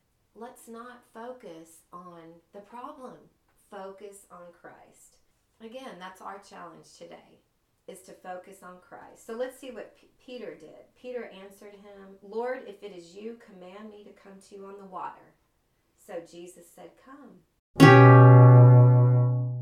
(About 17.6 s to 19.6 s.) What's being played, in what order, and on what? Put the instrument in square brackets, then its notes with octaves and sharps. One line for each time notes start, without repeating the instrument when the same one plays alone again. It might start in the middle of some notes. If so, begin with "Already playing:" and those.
[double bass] B2 [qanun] C#4 G4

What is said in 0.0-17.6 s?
Let's not focus on the problem. Focus on Christ. Again, that's our challenge today is to focus on Christ. So let's see what P- Peter did. Peter answered him, "Lord, if it is you, command me to come to you on the water." So Jesus said, "Come."